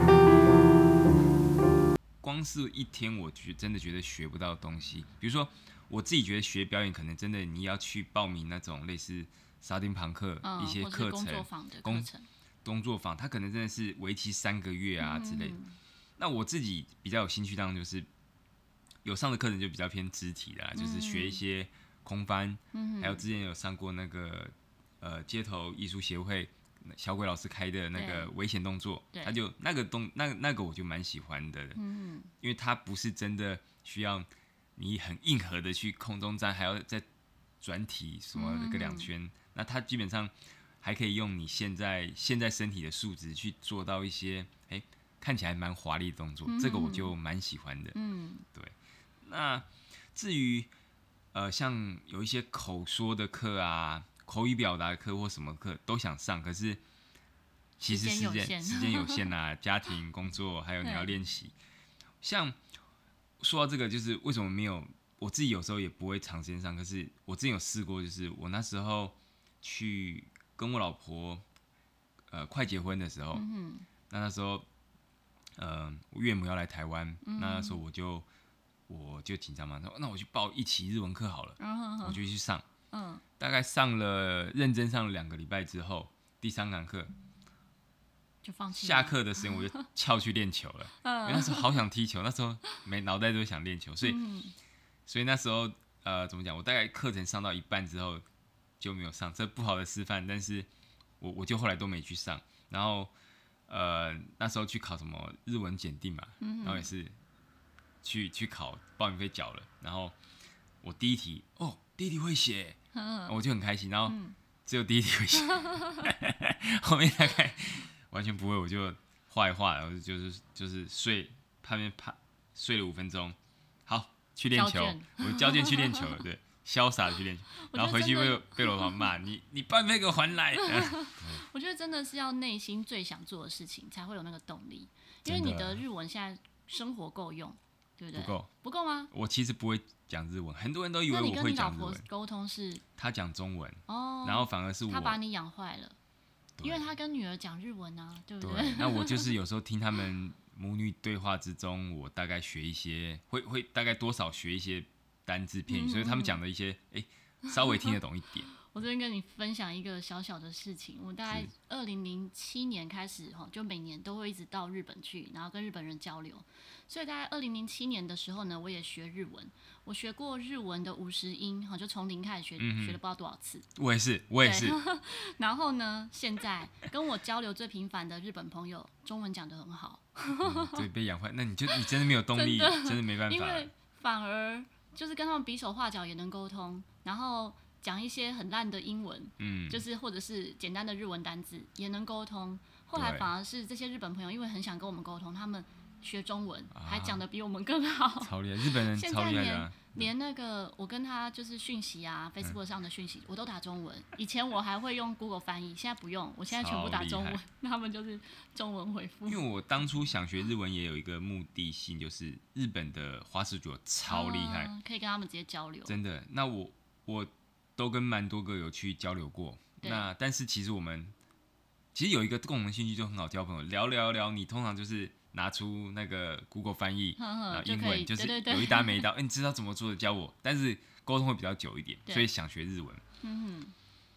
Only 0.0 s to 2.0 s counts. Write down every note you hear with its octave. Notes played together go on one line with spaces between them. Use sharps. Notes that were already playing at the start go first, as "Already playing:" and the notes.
Already playing: E2 C3 F3
G4
E4
E2 C3 F3
D2 D3 F3
G4
D2 D3 F3 F4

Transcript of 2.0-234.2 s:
光是一天，我觉真的觉得学不到东西。比如说，我自己觉得学表演，可能真的你要去报名那种类似沙丁庞克一些课程，工作坊的课程，工作坊，他可能真的是为期三个月啊之类的。嗯、那我自己比较有兴趣，当然就是有上的课程就比较偏肢体的，就是学一些空翻，嗯、还有之前有上过那个。呃，街头艺术协会小鬼老师开的那个危险动作，他就那个动那那个我就蛮喜欢的，嗯，因为他不是真的需要你很硬核的去空中站，还要再转体什么个两圈，嗯、那他基本上还可以用你现在现在身体的素质去做到一些哎、欸、看起来蛮华丽的动作，嗯、这个我就蛮喜欢的，嗯，对。那至于呃像有一些口说的课啊。口语表达课或什么课都想上，可是其实时间时间有限呐、啊，家庭工作还有你要练习。像说到这个，就是为什么没有我自己有时候也不会长时间上，可是我之前有试过，就是我那时候去跟我老婆呃快结婚的时候，嗯、那那时候呃我岳母要来台湾，嗯、那那时候我就我就紧张嘛，说那我去报一期日文课好了，嗯、我就去上。嗯，大概上了认真上了两个礼拜之后，第三堂课就放弃。下课的时间我就翘去练球了。嗯，因为那时候好想踢球，那时候没脑袋都想练球，所以、嗯、所以那时候呃怎么讲？我大概课程上到一半之后就没有上，这不好的示范。但是我我就后来都没去上。然后呃那时候去考什么日文检定嘛，然后也是去去考报名费缴了。然后我第一题哦，第一题会写。我就很开心，然后只有第一题会写，嗯、 后面大概完全不会，我就画一画，然后就是就是睡，旁边趴睡了五分钟，好去练球，我交卷去练球了，对，潇洒的去练球，然后回去被被老婆骂， 你你半辈给我还来。我觉得真的是要内心最想做的事情，才会有那个动力，因为你的日文现在生活够用。对不对？不够，不够吗？我其实不会讲日文，很多人都以为我会讲日文。那你跟你老婆沟通是？他讲中文哦，然后反而是我。他把你养坏了，因为他跟女儿讲日文啊，对不对？对，那我就是有时候听他们母女对话之中， 我大概学一些，会会大概多少学一些单字片语，嗯、所以他们讲的一些，哎，稍微听得懂一点。我这边跟你分享一个小小的事情，我大概二零零七年开始哈，就每年都会一直到日本去，然后跟日本人交流。所以大概二零零七年的时候呢，我也学日文，我学过日文的五十音哈，就从零开始学，嗯、学了不知道多少次。我也是，我也是。然后呢，现在跟我交流最频繁的日本朋友，中文讲得很好。对、嗯，被养坏，那你就你真的没有动力， 真的，真的没办法。因为反而就是跟他们比手画脚也能沟通，然后。讲一些很烂的英文，嗯，就是或者是简单的日文单字也能沟通。后来反而是这些日本朋友，因为很想跟我们沟通，他们学中文还讲的比我们更好。超厉害，日本人超厉害的。现在连连那个我跟他就是讯息啊，Facebook 上的讯息我都打中文。以前我还会用 Google 翻译，现在不用，我现在全部打中文，那 他们就是 中文回复。因为我当初想学日文也有一个目的性，就是日本的花式足球超厉害，可以跟他们直接交流。真的，那我我。都跟蛮多个有去交流过，那但是其实我们 其实有一个共同兴趣就很好交朋友，聊聊聊，你通常就是拿出那个 Google 翻译，呵呵然后英文就，就是有一搭没一搭， 哎，你知道怎么做的教我，但是沟通会比较久一点，所以想学日文，嗯哼